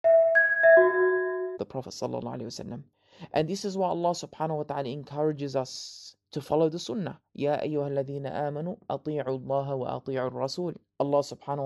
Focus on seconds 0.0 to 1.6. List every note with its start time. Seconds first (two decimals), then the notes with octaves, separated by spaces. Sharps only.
0.04 E5
0.35 G#6
0.63 E5
0.77 F#4